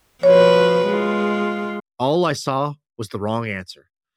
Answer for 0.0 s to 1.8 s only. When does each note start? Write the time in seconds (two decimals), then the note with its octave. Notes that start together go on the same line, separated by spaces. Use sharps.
0.23 F3 F#4 B4 C#5
0.87 G#3 F4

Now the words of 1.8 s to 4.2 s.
all I saw was the wrong answer.